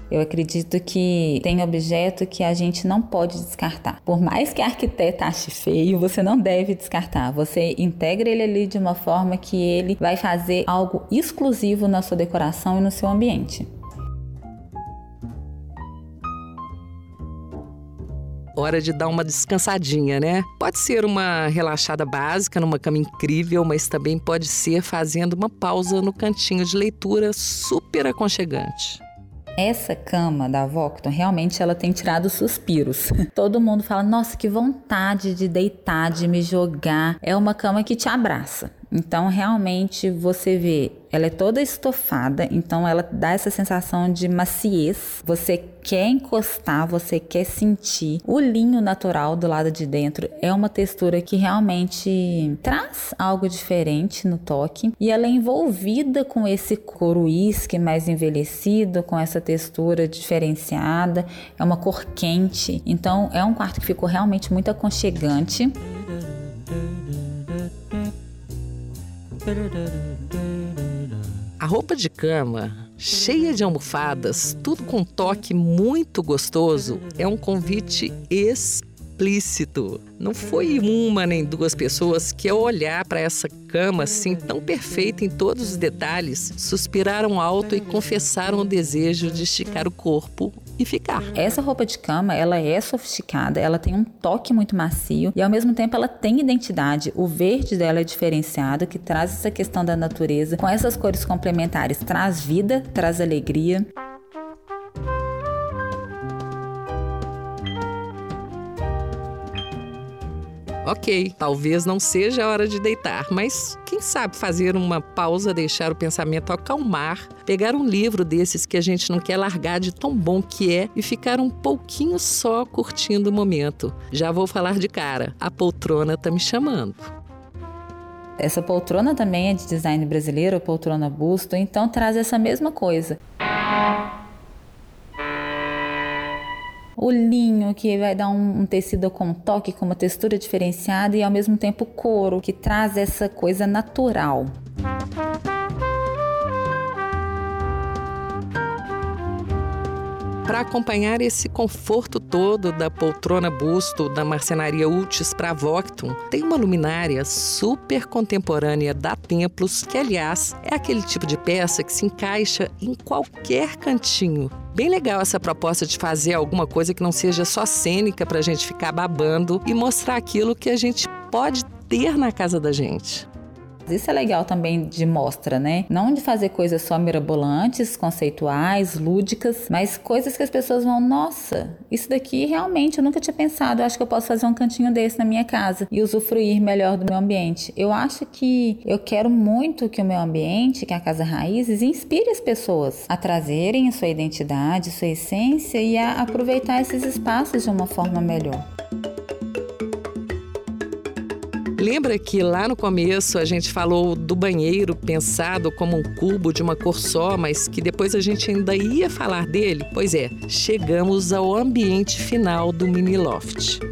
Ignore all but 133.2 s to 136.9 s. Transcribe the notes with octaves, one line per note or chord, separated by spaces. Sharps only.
G#3 F#4
D3 B5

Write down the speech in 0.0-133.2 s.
Eu acredito que tem objeto que a gente não pode descartar. Por mais que a arquiteta ache feio, você não deve descartar. Você integra ele ali de uma forma que ele vai fazer algo exclusivo na sua decoração e no seu ambiente. Hora de dar uma descansadinha, né? Pode ser uma relaxada básica numa cama incrível, mas também pode ser fazendo uma pausa no cantinho de leitura super aconchegante. Essa cama da Vocton realmente ela tem tirado suspiros. Todo mundo fala: "Nossa, que vontade de deitar, de me jogar". É uma cama que te abraça. Então, realmente, você vê ela é toda estofada, então ela dá essa sensação de maciez. Você quer encostar, você quer sentir. O linho natural do lado de dentro é uma textura que realmente traz algo diferente no toque e ela é envolvida com esse couro uísque mais envelhecido, com essa textura diferenciada. É uma cor quente, então é um quarto que ficou realmente muito aconchegante. A roupa de cama, cheia de almofadas, tudo com toque muito gostoso, é um convite explícito. Não foi uma nem duas pessoas que, ao olhar para essa cama assim tão perfeita em todos os detalhes, suspiraram alto e confessaram o desejo de esticar o corpo e ficar. Essa roupa de cama, ela é sofisticada, ela tem um toque muito macio e ao mesmo tempo ela tem identidade. O verde dela é diferenciado, que traz essa questão da natureza. Com essas cores complementares, traz vida, traz alegria. Ok, talvez não seja a hora de deitar, mas quem sabe fazer uma pausa, deixar o pensamento acalmar, pegar um livro desses que a gente não quer largar de tão bom que é e ficar um pouquinho só curtindo o momento. Já vou falar de cara, a poltrona tá me chamando. Essa poltrona também é de design brasileiro, poltrona busto, então traz essa mesma coisa.